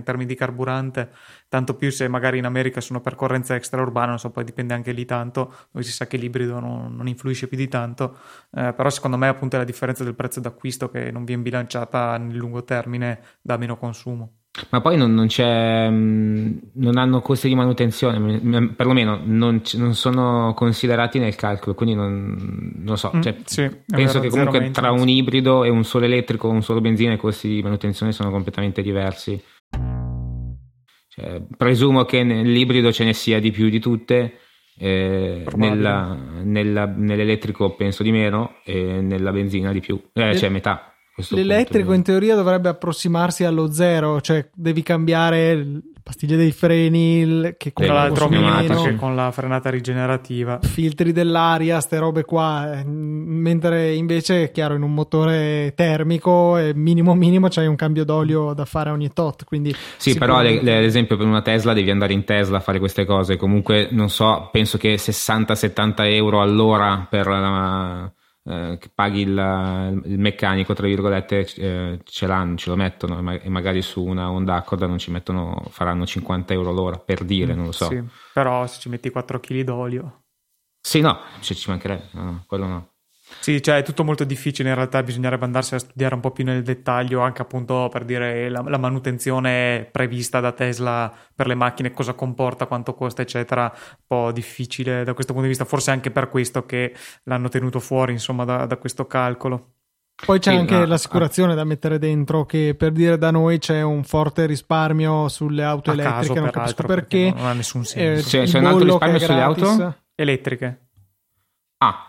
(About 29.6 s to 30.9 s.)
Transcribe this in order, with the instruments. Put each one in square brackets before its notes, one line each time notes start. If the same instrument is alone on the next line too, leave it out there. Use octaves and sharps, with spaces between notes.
[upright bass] B1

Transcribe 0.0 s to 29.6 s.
termini di carburante. Tanto più se magari in America sono percorrenze extraurbane, non so, poi dipende anche lì tanto. Dove si sa che l'ibrido non, non influisce più di tanto. Eh, però, secondo me, appunto, è la differenza del prezzo d'acquisto che non viene bilanciata nel lungo termine da meno consumo. Ma poi non, non, c'è, mm, non hanno costi di manutenzione, perlomeno non, non, sono considerati nel calcolo, quindi non, non so. Mm, cioè, sì, penso che comunque tra un ibrido e un solo elettrico un solo benzina i costi di manutenzione sono completamente diversi.